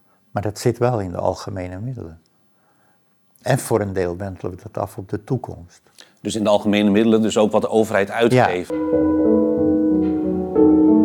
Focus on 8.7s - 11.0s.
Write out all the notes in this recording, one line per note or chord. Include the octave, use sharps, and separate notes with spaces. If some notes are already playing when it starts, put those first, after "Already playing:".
Already playing: D#3 B4
D#3 B4
B4
A3 A4
D#3
F#3
F#3
D#3 A4
A3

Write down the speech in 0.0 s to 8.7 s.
maar dat zit wel in de algemene middelen. En voor een deel wentelen we dat af op de toekomst. Dus in de algemene middelen, dus ook wat de overheid uitgeeft...